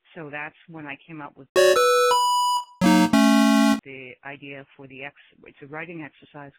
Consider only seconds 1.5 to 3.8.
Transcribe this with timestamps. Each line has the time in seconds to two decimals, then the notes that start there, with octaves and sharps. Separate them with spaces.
1.56 F#4 C#5 D5
1.76 B4 E6
2.11 B5
2.81 F#3 A#3 D#4
3.13 A3 C#4